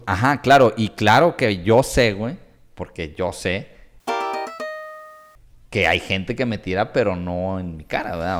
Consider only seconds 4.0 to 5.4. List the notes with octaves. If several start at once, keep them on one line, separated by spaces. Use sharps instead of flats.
E4 G4 A#4 D5 F5
E5
D#5
E5
D#5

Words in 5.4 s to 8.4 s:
que hay gente que me tira, pero no en mi cara, ¿verdad?